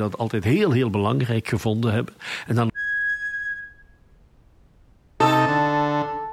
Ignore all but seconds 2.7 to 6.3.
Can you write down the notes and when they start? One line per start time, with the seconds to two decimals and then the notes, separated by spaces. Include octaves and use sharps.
2.75 G#6
5.20 C3 D#4 A4
5.48 D3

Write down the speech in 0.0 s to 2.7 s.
dat altijd heel, heel belangrijk gevonden hebben. En dan